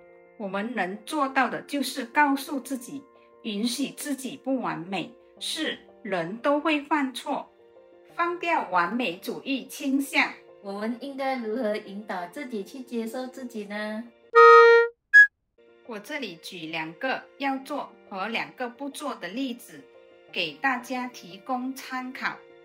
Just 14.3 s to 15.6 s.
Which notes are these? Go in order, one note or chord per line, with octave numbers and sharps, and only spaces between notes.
A#4 D#6
G#6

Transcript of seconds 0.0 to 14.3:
我们能做到的就是告诉自己，允许自己不完美，是人都会犯错，放掉完美主义倾向。我们应该如何引导自己去接受自己呢？